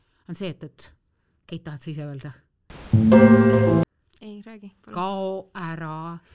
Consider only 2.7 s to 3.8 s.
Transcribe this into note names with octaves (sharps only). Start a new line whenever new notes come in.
A2
A#3 G4 C5
C5
E3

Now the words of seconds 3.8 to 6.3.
ei, räägi. kao ära